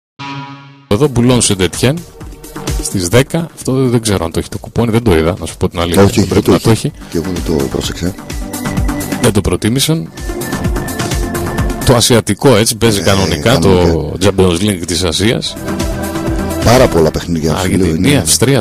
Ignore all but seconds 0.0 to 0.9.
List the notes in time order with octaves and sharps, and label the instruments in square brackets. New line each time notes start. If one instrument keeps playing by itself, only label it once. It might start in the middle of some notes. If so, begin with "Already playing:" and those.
[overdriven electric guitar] C#3